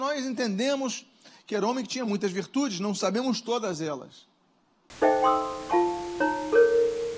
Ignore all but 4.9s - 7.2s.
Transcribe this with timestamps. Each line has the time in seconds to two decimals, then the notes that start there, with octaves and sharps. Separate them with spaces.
5.02 D#4 A4 C5 D#5 E5 G5
5.22 G5 C6 D#6 E6
5.70 F4 F5 A5 C#6
6.20 D#4 C#5 A#5
6.52 A4 A#4 C#5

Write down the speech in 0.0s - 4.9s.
Nós entendemos que era homem que tinha muitas virtudes, não sabemos todas elas.